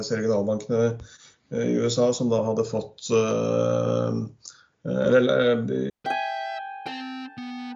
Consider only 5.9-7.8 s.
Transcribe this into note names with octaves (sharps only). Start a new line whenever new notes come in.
E5 G5 G#5
C4 G5 A5
B3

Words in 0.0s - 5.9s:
disse regionalbankene eh, i USA, som da hadde fått eh, eller,